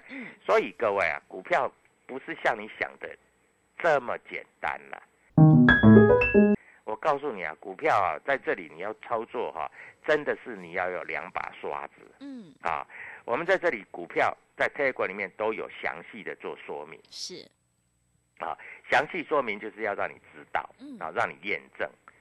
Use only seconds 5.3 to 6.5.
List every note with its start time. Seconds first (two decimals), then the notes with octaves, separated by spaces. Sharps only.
5.37 D#3
5.53 B2
5.69 G#6
5.83 A2
5.96 G#4
6.09 B4
6.21 E7
6.34 G#3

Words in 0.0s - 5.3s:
嗯，所以各位啊，股票不是像你想的这么简单啦。